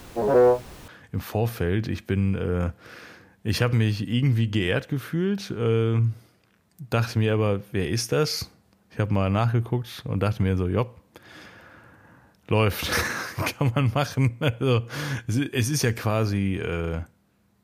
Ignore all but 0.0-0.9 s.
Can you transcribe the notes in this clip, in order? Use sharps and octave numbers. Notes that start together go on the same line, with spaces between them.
A#2
G#2
C#3
B2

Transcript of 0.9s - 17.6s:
im Vorfeld. Ich bin, äh, ich habe mich irgendwie geehrt gefühlt, äh, dachte mir aber, wer ist das? Ich habe mal nachgeguckt und dachte mir so, jopp, läuft, kann man machen. Also, es ist- es ja quasi äh,